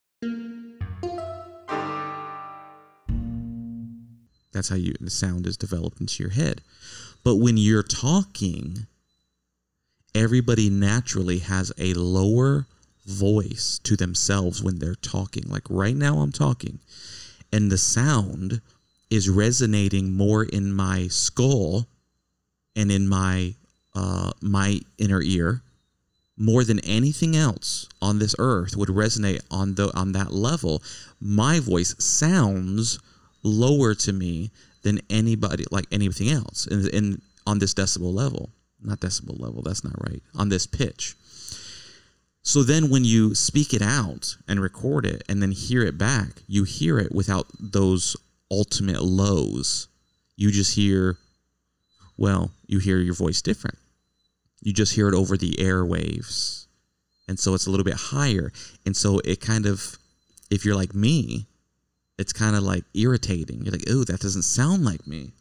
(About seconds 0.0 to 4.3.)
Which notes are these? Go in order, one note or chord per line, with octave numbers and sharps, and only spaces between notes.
A#3
F#2
F4
E5
G2 D3 D#4 G4 C6
A#2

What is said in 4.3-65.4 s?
That's how you the sound is developed into your head. But when you're talking, everybody naturally has a lower voice to themselves when they're talking. Like right now, I'm talking, and the sound is resonating more in my skull and in my uh, my inner ear more than anything else on this earth would resonate on the on that level. My voice sounds lower to me than anybody like anything else in, on this decibel level. Not decibel level that's not right. On this pitch. So then when you speak it out and record it and then hear it back you hear it without those ultimate lows. You just hear well you hear your voice different you just hear it over the airwaves. And so it's a little bit higher. And so it kind of, if you're like me, it's kind of like irritating. You're like, oh, that doesn't sound like me.